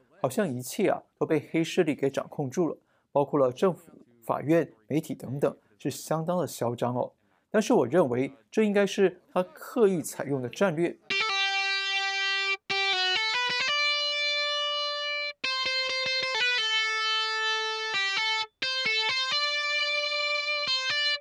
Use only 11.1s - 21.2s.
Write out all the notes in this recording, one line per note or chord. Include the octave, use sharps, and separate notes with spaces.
G4
A4
G4
G4
F#4
A4
B4
B4
C5
D5
C5
C5
C5
C5
C5
A4
B4
A4
G4
A4
C5
A4
C5
D5
C5
D5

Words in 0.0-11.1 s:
好像一切啊都被黑势力给掌控住了，包括了政府、法院、媒体等等，是相当的嚣张哦。但是我认为这应该是他刻意采用的战略。